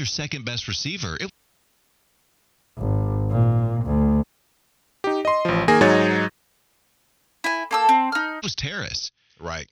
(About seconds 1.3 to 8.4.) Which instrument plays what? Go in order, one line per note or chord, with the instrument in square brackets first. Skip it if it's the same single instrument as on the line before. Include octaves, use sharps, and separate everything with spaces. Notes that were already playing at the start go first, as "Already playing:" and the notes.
[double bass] G#1
A#2
D2
[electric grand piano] D#4 G4
D#5 C6
A1 F3
D#3 A#3 G#4 G#5 G#6 A#6
G#2 F#3 D#4 G#4 C#5 A6
[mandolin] E4 G#5
A#3 A4 E6
C4
D#4 F6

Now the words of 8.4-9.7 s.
was Terrace. Right.